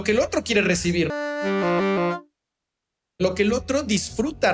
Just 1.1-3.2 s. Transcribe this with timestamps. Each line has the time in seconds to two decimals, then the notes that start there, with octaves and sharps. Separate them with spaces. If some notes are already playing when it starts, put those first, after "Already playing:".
Already playing: D4
1.44 G3
1.62 F3
1.80 G3
1.97 F3
2.09 F4